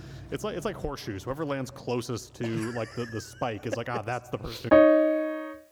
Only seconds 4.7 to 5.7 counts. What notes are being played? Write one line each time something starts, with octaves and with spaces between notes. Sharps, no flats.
D#4 C#5